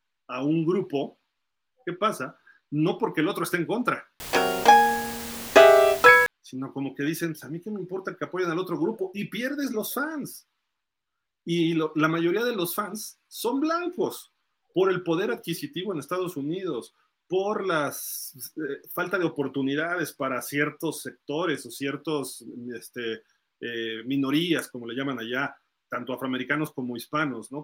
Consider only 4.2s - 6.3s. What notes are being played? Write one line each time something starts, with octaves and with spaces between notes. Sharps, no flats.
C3 F#3 A#4
A#3 G#5
G4 G#4 D#5 E5 F#5
B4 E6 G#6 C#7